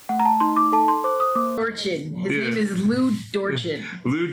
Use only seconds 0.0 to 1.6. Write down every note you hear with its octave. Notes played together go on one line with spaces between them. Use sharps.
A3 F#5
A#5
A5
D#4 C6
D6
A4 A5
C6
C5 D6
D#6
A#3 D6